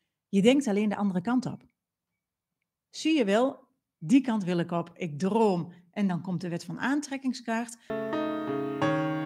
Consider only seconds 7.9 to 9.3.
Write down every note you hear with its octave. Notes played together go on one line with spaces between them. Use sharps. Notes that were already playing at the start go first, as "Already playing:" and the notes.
Already playing: C#3 A3
D#4
C#3
D#3 C#5